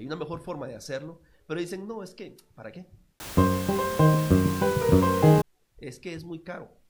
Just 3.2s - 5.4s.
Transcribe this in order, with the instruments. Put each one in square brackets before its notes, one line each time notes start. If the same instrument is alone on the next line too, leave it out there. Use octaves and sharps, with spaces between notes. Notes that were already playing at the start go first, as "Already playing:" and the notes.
[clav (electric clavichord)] F#2 [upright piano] C5
[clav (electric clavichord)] G3
[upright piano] C5
[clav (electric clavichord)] D#3 [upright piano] C5
[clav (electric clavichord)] F#2
[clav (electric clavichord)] G3 [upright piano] B4
[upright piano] A#4
[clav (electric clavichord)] F#2
[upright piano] C5
[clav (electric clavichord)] D#3 [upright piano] G#4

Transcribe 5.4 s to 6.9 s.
Es que es muy caro.